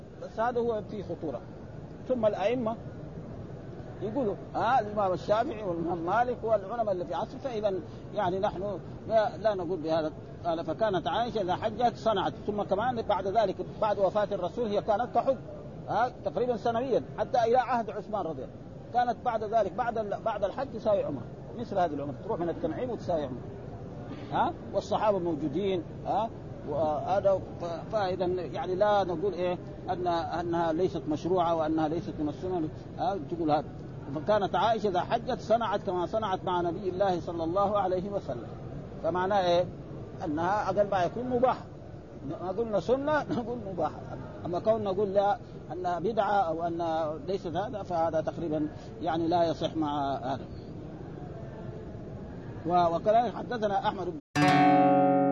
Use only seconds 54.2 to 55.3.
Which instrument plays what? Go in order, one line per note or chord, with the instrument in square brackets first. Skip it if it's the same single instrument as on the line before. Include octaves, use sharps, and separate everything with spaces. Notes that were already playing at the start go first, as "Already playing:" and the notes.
[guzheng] D3
F#3
C#3